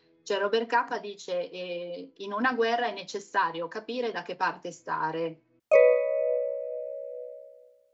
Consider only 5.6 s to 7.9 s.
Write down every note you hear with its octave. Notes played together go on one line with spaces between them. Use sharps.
B4 C#5 D#5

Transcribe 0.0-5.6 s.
Cioè Robert K dice eh, in una guerra è necessario capire da che parte stare,